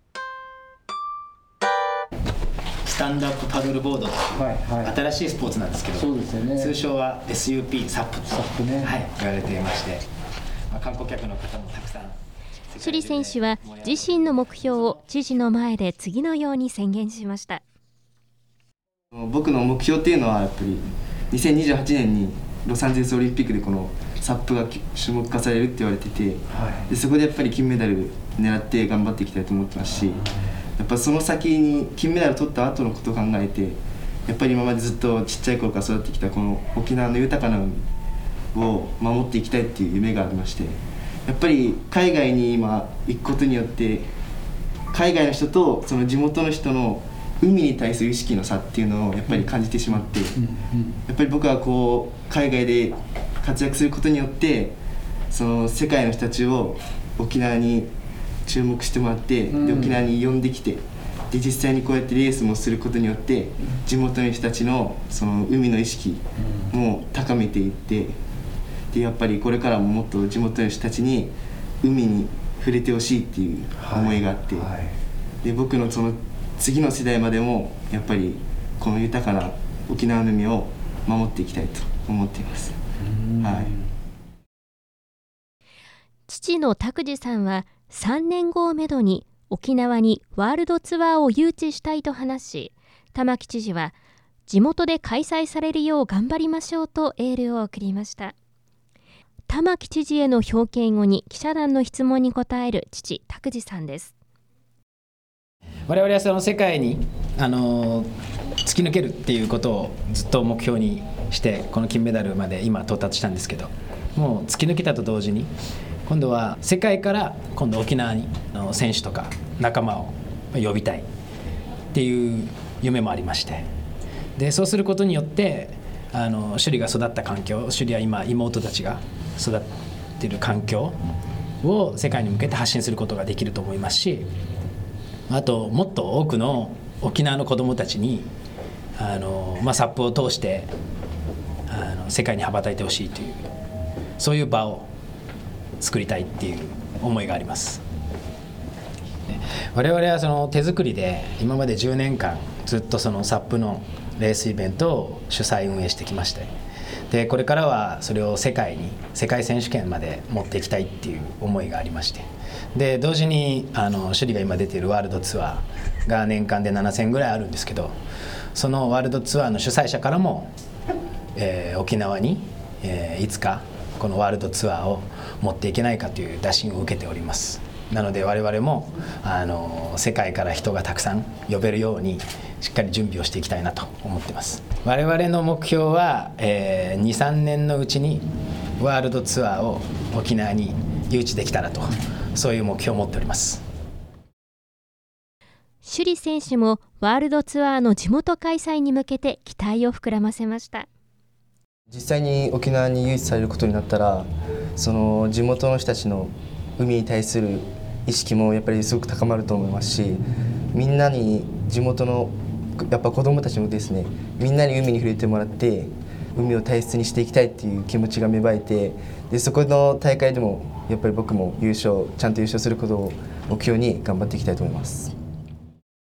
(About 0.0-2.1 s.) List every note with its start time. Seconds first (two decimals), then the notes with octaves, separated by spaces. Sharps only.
0.15 C5
0.89 D6
1.61 A#4 B4 D5 G5